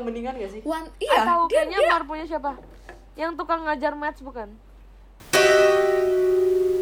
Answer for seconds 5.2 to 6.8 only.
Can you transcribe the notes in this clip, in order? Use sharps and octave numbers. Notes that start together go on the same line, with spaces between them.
F#4 G4 D#5 E5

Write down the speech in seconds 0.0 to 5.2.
mendingan gak sih? one I iya tahu dia, kayaknya dia Mar punya siapa? Yang tukang ngajar maths bukan?